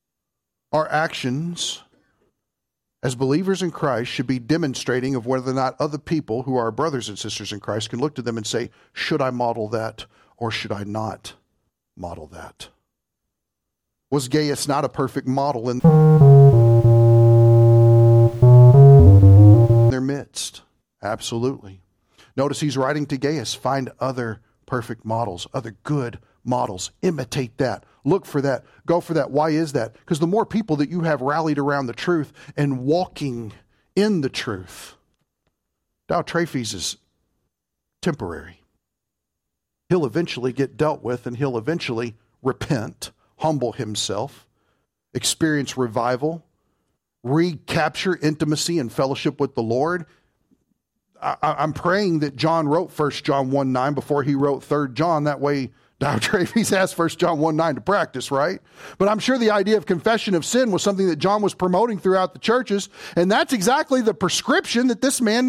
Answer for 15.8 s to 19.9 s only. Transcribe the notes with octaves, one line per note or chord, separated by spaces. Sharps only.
E3
D#3
C#3
A#2
A#2
B2
C#3
E2
G2
G2
G#2
A#2
A#2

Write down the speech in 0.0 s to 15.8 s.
Our actions as believers in Christ, should be demonstrating of whether or not other people who are brothers and sisters in Christ can look to them and say, should I model that or should I not model that? Was Gaius not a perfect model in